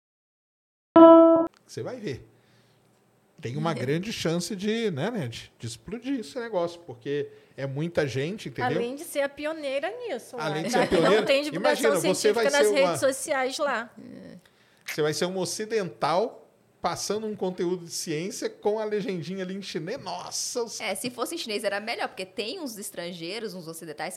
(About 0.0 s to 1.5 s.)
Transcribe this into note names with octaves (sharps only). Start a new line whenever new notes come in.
E4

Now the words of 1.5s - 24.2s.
que você vai ver. Tem uma grande chance de, né, né, de, de explodir esse negócio, porque é muita gente, entendeu? Além de ser a pioneira nisso. Além lá. de ser a pioneira, Não tem divulgação imagina, você vai científica nas ser uma- redes sociais lá. Você vai ser um ocidental passando um conteúdo de ciência com a legendinha ali em chinês. Nossa, os É, se fosse em chinês era melhor, porque tem uns estrangeiros, uns ocidentais,